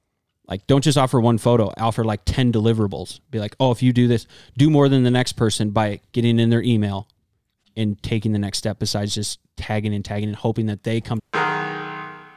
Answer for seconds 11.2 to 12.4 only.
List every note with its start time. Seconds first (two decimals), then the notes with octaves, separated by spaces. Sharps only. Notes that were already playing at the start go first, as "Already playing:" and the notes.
11.34 B1 D#3 G#4 A#4 F#5 F6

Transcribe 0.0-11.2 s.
Like, don't just offer one photo. Offer like ten deliverables. Be like, oh, if you do this, do more than the next person by getting in their email and taking the next step besides just tagging and tagging and hoping that they come